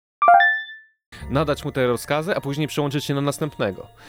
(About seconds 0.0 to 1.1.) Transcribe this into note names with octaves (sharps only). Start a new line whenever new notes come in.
D6
F5
G5
A6